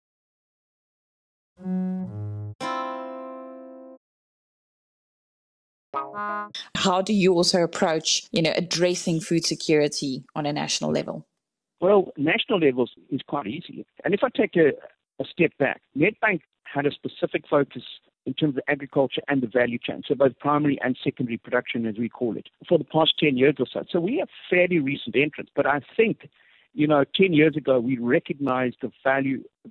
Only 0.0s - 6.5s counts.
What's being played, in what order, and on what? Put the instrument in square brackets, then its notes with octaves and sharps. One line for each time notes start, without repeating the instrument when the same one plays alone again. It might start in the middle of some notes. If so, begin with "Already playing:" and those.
[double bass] F#3
G#2
[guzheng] C4 E4 F4
[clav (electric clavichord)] C#3 D#4
[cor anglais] G#3
[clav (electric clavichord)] E4